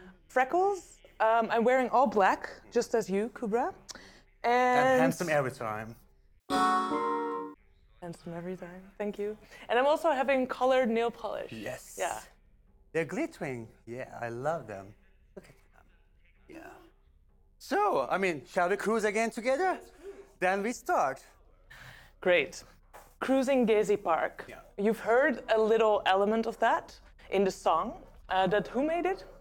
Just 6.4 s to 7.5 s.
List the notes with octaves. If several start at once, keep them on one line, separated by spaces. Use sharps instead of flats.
C#3 F#3 A3 C#4 F#4
D4 A#4 C6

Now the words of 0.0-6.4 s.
freckles. Um, I'm wearing all black, just as you, Kubra. And, and handsome every time.